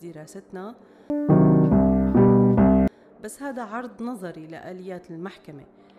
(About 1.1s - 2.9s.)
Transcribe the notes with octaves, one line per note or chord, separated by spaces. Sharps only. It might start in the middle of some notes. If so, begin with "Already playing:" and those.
Already playing: D4
C3 D#3 F#3
C2
B2 G3
C2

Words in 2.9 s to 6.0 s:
بس هذا عرض نظري لآليات المحكمة.